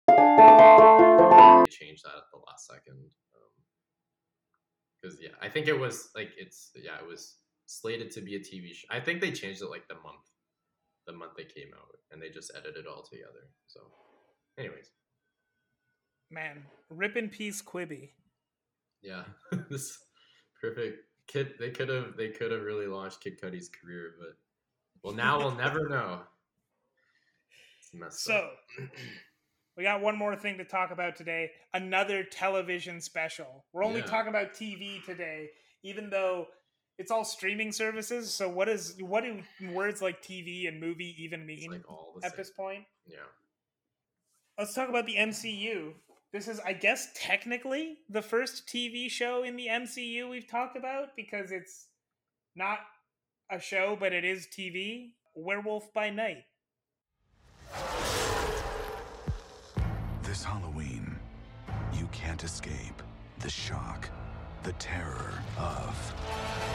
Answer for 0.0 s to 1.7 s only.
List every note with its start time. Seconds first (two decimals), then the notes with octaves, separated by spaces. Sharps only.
0.08 F5
0.17 D4 G#5
0.38 A3 A5
0.48 D6
0.59 A3 C6
0.78 A3
0.99 F4
1.18 F3
1.31 A5
1.38 C4 B5